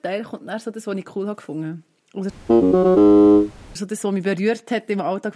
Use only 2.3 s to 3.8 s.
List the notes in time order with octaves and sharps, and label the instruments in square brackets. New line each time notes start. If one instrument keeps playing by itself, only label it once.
[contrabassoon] A#2
F#2
F#3
F#3
G#2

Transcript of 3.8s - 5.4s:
so das, was mich berührt hat im Alltag